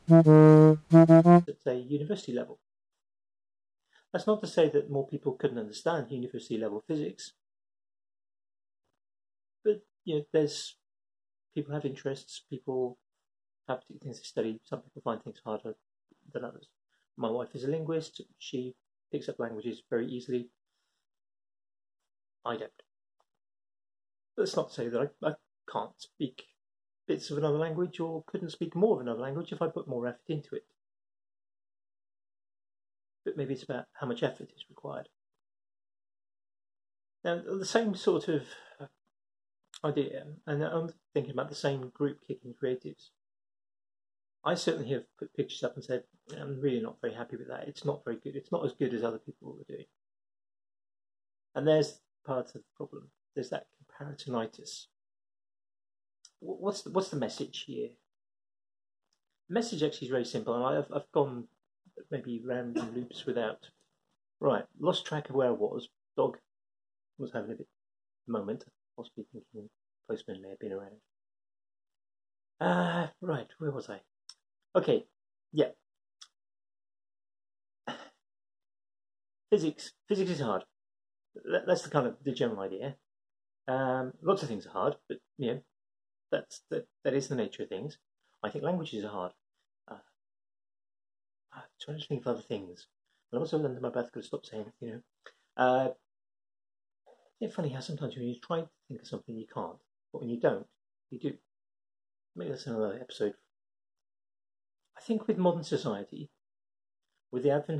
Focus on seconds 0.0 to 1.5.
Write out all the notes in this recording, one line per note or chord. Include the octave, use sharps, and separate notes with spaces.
E3
D#3
E3
E3
F3